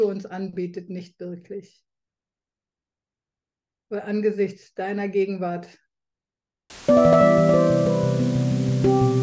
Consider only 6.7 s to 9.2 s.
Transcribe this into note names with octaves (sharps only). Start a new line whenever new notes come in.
B3 D5
E5
E3 D5
E5
G3 D5
E3
D5
B3 C5
C3
G3 B4
C3
B3
C3
G3
C3
C4 G4
B2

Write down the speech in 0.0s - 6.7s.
uns anbietet, nicht wirklich. Weil angesichts deiner Gegenwart